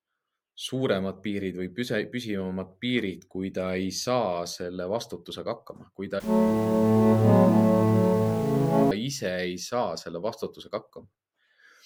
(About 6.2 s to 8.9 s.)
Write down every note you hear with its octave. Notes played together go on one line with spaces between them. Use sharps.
F#3 A3
A2
F#3
A2
F#3
A2
F#3 G#3 B3
A2
A3
F#3
A2
F#3
A2
E3
C#3
E3
C#3 A3 C#4